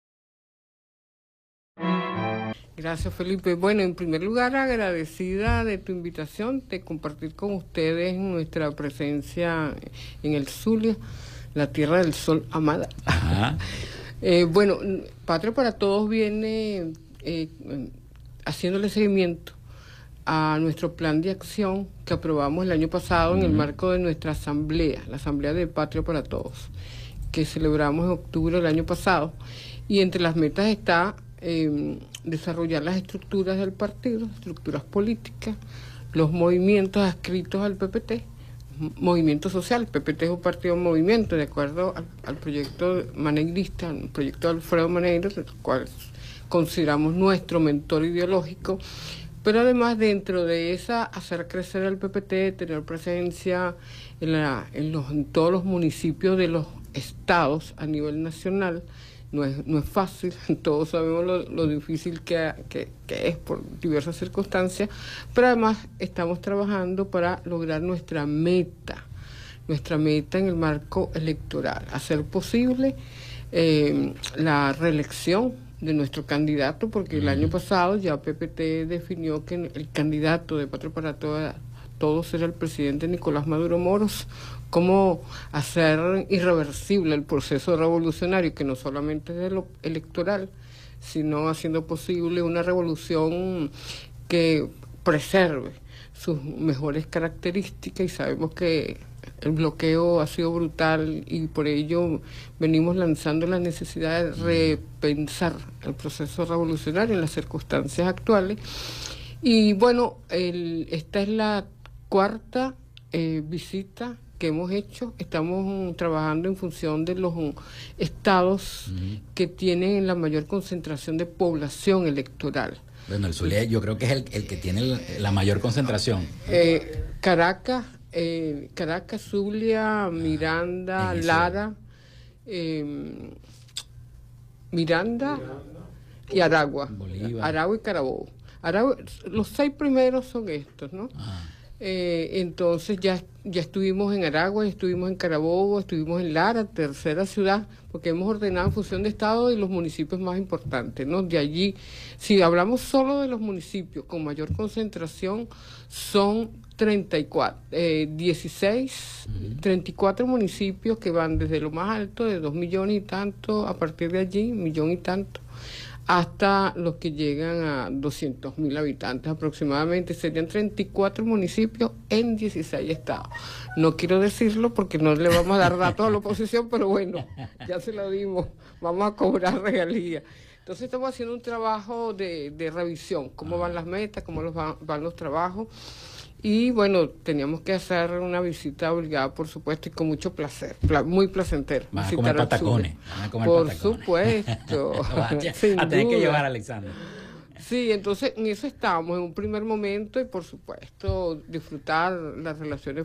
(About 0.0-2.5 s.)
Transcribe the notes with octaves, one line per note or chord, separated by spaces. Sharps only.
E3 F#3 E4 F4 E5
A2 G5